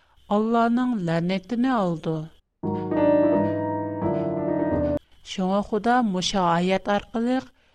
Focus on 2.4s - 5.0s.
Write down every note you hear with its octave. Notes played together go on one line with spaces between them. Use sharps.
G#2 D#3 F#3
D#4
D4
E4
G#2 E3 D#4
F#2 D3 F3 E4
D4
D#4
D#4
E2 C3 E3 D4